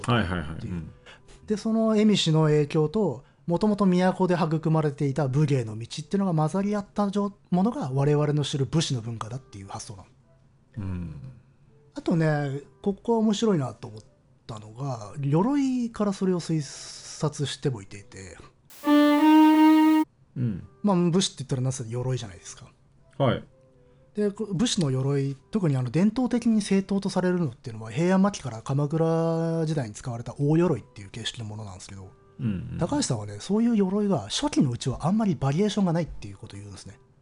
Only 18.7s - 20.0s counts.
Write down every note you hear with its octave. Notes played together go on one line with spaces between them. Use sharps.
D4
D#4
D#4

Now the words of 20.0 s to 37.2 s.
うん。まあ武士って言ったらなぜ鎧じゃないですか。はい。でこ武士の鎧特にあの伝統的に正当とされるのっていうのは平安末期から鎌倉時代に使われた大鎧っていう形式のものなんですけど、うん。高橋さんはねそういう鎧が初期のうちはあんまりバリエーションがないっていうことを言うんですね